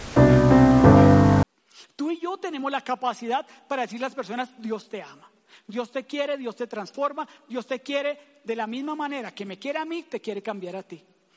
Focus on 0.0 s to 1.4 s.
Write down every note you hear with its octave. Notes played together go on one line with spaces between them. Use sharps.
C2 B2 D4
C4
G1 G2 D3